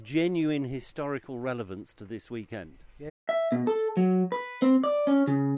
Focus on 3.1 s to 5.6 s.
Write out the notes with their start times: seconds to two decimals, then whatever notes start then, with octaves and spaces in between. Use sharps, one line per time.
3.29 E5
3.52 B2
3.67 A4
3.97 F#3
4.32 B4
4.62 C4
4.84 D5
5.07 C#4
5.27 C#3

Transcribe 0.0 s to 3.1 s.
genuine historical relevance to this weekend? Yeah,